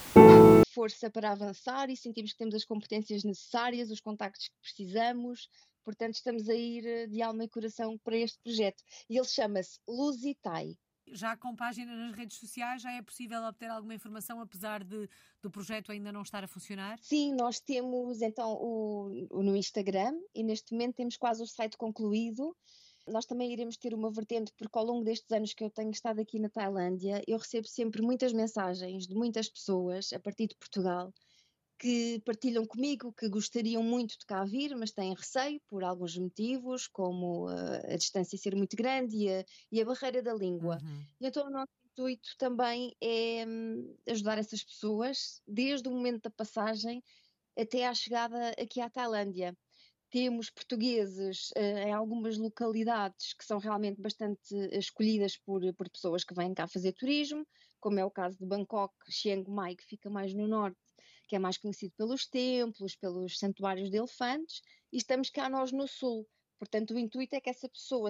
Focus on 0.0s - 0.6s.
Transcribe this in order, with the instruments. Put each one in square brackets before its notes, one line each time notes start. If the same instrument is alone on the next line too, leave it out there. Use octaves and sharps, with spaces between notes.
[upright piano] B1 A2 E3 A3 A4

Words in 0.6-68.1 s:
força para avançar e sentimos que temos as competências necessárias, os contactos que precisamos, portanto estamos a ir eh, de alma e coração para este projeto. E ele chama-se Luzitai. Já com página nas redes sociais, já é possível obter alguma informação, apesar de, do projeto ainda não estar a funcionar? Sim, nós temos então o, o no Instagram e neste momento temos quase o site concluído. Nós também iremos ter uma vertente, porque ao longo destes anos que eu tenho estado aqui na Tailândia, eu recebo sempre muitas mensagens de muitas pessoas a partir de Portugal que partilham comigo que gostariam muito de cá vir, mas têm receio por alguns motivos, como uh, a distância ser muito grande e a, e a barreira da língua. Uhum. Então o nosso intuito também é um, ajudar essas pessoas, desde o momento da passagem até à chegada aqui à Tailândia. Temos portugueses uh, em algumas localidades que são realmente bastante escolhidas por, por pessoas que vêm cá fazer turismo, como é o caso de Bangkok, Chiang Mai, que fica mais no norte, que é mais conhecido pelos templos, pelos santuários de elefantes, e estamos cá nós no sul. Portanto, o intuito é que essa pessoa